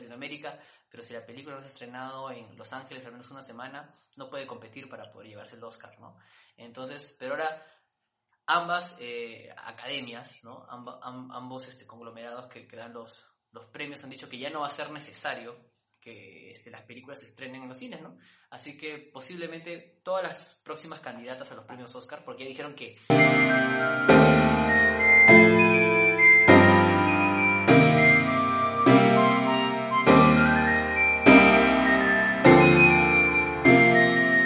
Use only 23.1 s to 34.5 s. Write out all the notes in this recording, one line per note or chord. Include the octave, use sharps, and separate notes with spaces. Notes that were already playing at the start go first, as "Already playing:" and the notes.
Already playing: C3 D#3 A#3 D4 G4
C7
G6
F6
D#2 D#3 A3 C4 G4
A#6
C7
A2 F3 A3
D#7
D7
D7
C7
G2 F3 C4 D#4 G4 A#6
A#6
D#7
D7
C3 D#3 A#3 D7
C7
D6
C3 G3 A#3
C6
A#5
C6
D#2 D#3 G3 C4 D6
F6
G6
A6
A#6
D7
C2 C3 G3 A#3 D#4
A#6
A6
D#2 D3 F3 C4 C7
D#7
D#7
D7
C3 F3 A#3 C7
A#6
A#6